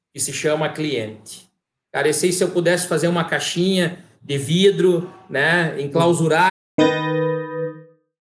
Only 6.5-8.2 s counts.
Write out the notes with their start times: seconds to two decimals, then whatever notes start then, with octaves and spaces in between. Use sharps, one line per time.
6.78 D#3 B4 D#6 G6 A6 A#6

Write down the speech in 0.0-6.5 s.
que se chama cliente. Cara, eu sei se eu pudesse fazer uma caixinha de vidro, né, enclausurar